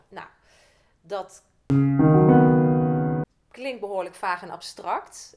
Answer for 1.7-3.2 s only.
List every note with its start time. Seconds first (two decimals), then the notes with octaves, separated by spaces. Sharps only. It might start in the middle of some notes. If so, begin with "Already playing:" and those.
Already playing: C#3
1.99 D#3
2.14 F#3
2.28 B3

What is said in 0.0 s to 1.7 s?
Nou, dat